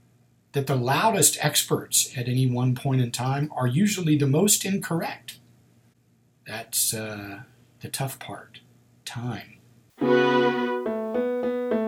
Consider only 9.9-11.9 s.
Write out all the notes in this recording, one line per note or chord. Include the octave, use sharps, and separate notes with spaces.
C#3 B3 F#4 B4
A3
B3
B3
A3